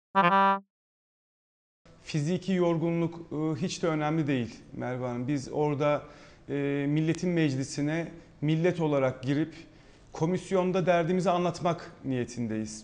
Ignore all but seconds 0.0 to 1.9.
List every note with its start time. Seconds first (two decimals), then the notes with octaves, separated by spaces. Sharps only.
0.16 G3
0.22 F3
0.30 G3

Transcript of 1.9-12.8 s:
fiziki yorgunluk e, hiç de önemli değil Merve Hanım. Biz orada e, milletin meclisine millet olarak girip komisyonda derdimizi anlatmak niyetindeyiz.